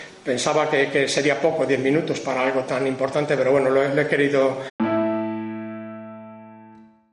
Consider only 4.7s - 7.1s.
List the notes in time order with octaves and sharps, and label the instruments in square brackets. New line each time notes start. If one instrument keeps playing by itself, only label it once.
[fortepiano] A2 E4